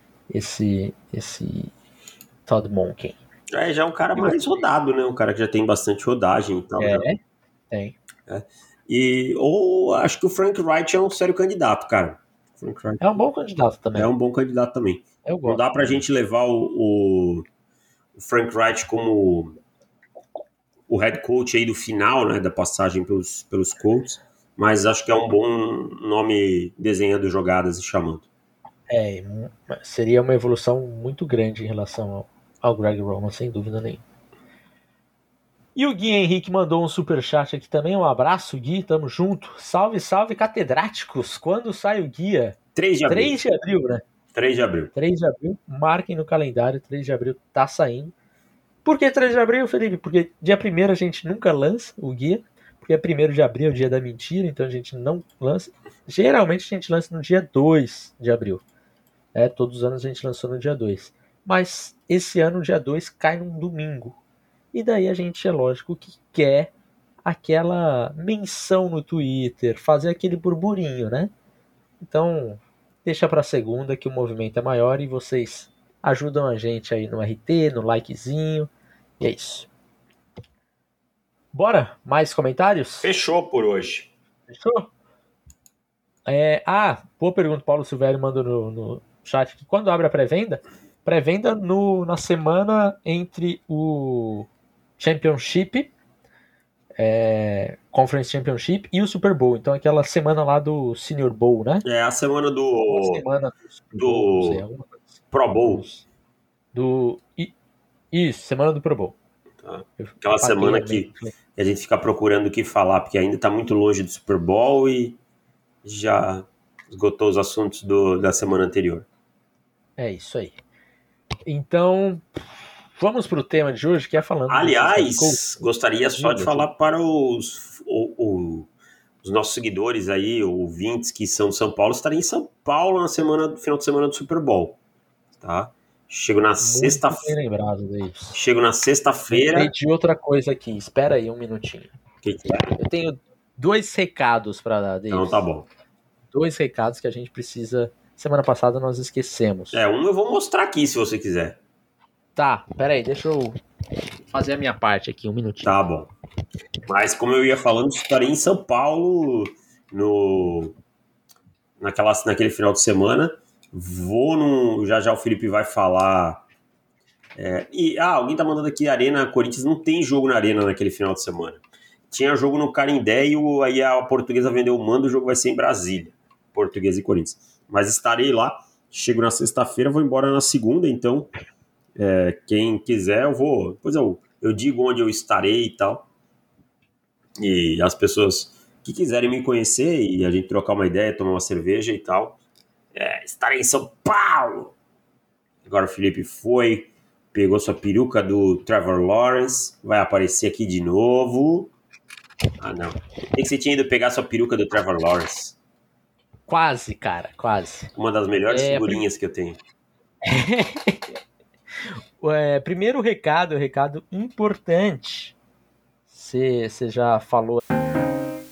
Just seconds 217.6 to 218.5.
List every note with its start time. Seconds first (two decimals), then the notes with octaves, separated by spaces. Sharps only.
217.70 D#2 C4
217.95 C#3 C4 D#4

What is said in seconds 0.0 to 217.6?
esse esse Todd Monken. É, já é um cara mais rodado, né? Um cara que já tem bastante rodagem e tal. É. Né? Tem. É. E, ou acho que o Frank Wright é um sério candidato, cara. É um bom candidato também. É um bom candidato também. Eu gosto. Não dá pra gente levar o, o Frank Wright como o head coach aí do final, né, da passagem pelos, pelos Colts, mas acho que é um bom nome desenhando jogadas e chamando. É, seria uma evolução muito grande em relação ao, ao Greg Roman, sem dúvida nenhuma. E o Gui Henrique mandou um super chat aqui também. Um abraço, Gui, tamo junto. Salve, salve, catedráticos. Quando sai o guia? 3 de abril. 3 de abril, né? 3 de abril. 3 de abril. Marquem no calendário, 3 de abril tá saindo. Por que 3 de abril, Felipe? Porque dia 1 a gente nunca lança o guia. Porque é 1 de abril, é o dia da mentira, então a gente não lança. Geralmente a gente lança no dia 2 de abril. É, todos os anos a gente lançou no dia 2. Mas esse ano, dia 2, cai num domingo. E daí a gente, é lógico, que quer aquela menção no Twitter, fazer aquele burburinho, né? Então, deixa para segunda que o movimento é maior e vocês ajudam a gente aí no RT, no likezinho. E é isso. Bora? Mais comentários? Fechou por hoje. Fechou? É, ah, boa pergunta, Paulo Silvério mandou no, no chat que quando abre a pré-venda? Pré-venda na semana entre o Championship, é, Conference Championship e o Super Bowl. Então aquela semana lá do Senior Bowl, né? É a semana do semana do, sei, assim. Pro Bowl. Do isso, semana do Pro Bowl. Tá. Aquela semana que a gente fica procurando o que falar, porque ainda está muito longe do Super Bowl e já esgotou os assuntos do, da semana anterior. É isso aí. Então, Vamos para o tema de hoje, que é falando. Aliás, gostaria só de falar para os, o, o, os nossos seguidores aí, ouvintes que são de São Paulo, estarem em São Paulo na semana, final de semana do Super Bowl. Tá? Chego na sexta-feira. Chego na sexta-feira. de outra coisa aqui. Espera aí um minutinho. Que que é? Eu tenho dois recados para dar. Deles. Então tá bom. Dois recados que a gente precisa. Semana passada nós esquecemos. É, um eu vou mostrar aqui se você quiser. Tá, peraí, deixa eu fazer a minha parte aqui, um minutinho. Tá bom. Mas como eu ia falando, estarei em São Paulo no naquela, naquele final de semana. Vou no. Já já o Felipe vai falar. É, e ah, alguém tá mandando aqui Arena Corinthians não tem jogo na Arena naquele final de semana. Tinha jogo no Carindé e o, aí a portuguesa vendeu o mando, o jogo vai ser em Brasília. Portuguesa e Corinthians. Mas estarei lá. Chego na sexta-feira, vou embora na segunda, então é, quem quiser, eu vou. Depois eu, eu digo onde eu estarei e tal. E as pessoas que quiserem me conhecer e a gente trocar uma ideia, tomar uma cerveja e tal. É, estarei em São Paulo! Agora o Felipe foi, pegou sua peruca do Trevor Lawrence, vai aparecer aqui de novo. Ah, não. Tem que você tinha ido pegar sua peruca do Trevor Lawrence. Quase, cara, quase. Uma das melhores é, figurinhas que eu tenho. É, primeiro recado, recado importante. Você já falou